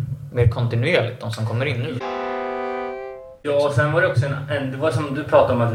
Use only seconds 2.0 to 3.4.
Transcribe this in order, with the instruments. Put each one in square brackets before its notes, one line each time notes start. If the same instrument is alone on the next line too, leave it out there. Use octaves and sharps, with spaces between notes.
[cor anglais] B3 [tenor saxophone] G4 [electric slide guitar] C5 E5 G#5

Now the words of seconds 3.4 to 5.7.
Ja, och sen var det också en, en, det var som du pratade om att